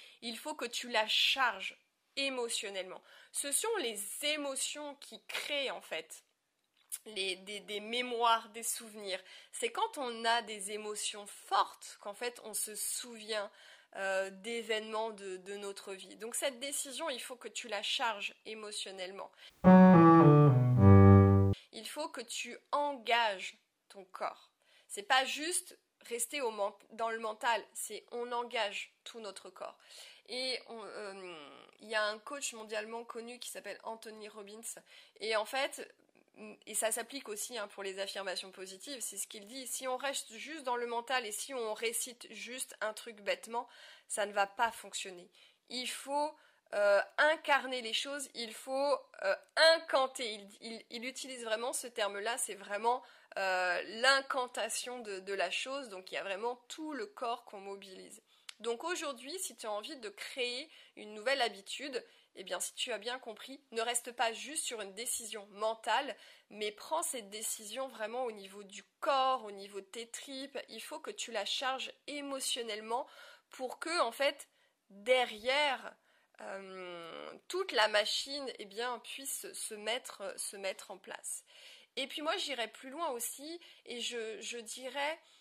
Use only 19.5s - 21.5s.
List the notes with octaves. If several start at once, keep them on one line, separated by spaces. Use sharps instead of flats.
F#3
E3
D3
B2
G2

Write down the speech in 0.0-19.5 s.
Il faut que tu la charges émotionnellement. Ce sont les émotions qui créent en fait des, mémoires, des souvenirs. C'est quand on a des émotions fortes qu'en fait on se souvient euh, d'événements de, de, notre vie. Donc cette décision, il faut que tu la charges émotionnellement.